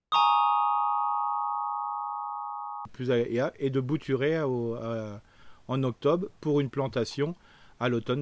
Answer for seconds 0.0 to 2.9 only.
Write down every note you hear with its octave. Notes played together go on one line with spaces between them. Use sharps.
G#5 A#5 C#6 D#6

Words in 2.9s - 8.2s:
plus agréable, et de bouturer au- à- en octobre pour une plantation à l'automne